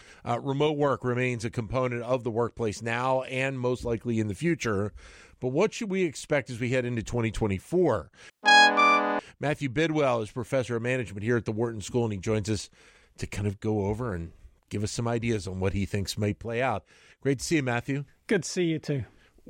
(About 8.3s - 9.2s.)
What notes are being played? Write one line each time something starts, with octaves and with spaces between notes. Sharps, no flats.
G#3 B3 D4 G#5
D6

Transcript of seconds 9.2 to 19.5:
Matthew Bidwell is professor of management here at the Wharton School, and he joins us to kind of go over and give us some ideas on what he thinks may play out. Great to see you, Matthew. Good to see you too